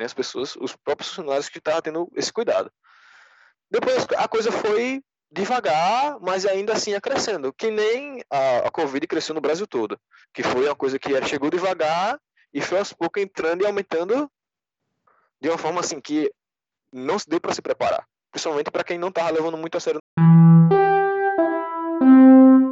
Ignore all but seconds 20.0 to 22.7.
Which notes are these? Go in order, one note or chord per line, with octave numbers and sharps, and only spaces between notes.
E3
G4
E4
C4